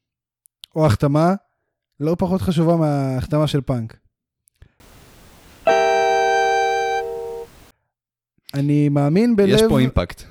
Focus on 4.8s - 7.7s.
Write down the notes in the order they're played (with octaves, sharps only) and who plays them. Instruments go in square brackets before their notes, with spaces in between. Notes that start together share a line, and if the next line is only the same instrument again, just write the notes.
[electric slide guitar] G4 A#4 E5 [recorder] G5